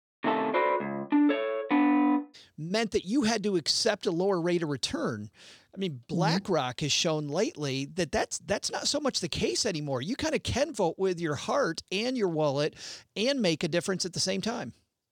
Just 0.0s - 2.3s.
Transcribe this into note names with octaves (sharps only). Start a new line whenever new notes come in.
C3 D#3 A3 C#4 F#4 A4
F#4 A4 B4 C5 D5
C#2
D4
A4 C#5
B3 D4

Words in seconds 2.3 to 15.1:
meant that you had to accept a lower rate of return. I mean, mm-hmm. BlackRock has shown lately that that's that's not so much the case anymore. You kind of can vote with your heart and your wallet and make a difference at the same time.